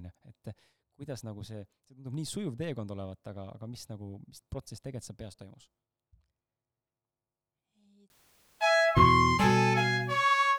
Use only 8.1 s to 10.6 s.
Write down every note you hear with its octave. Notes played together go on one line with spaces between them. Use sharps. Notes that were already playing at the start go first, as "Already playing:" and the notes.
E5 G#5
E2 B2 C6 C#6
B2 G3 A4 G#5
F5 G#5
C#5 C#6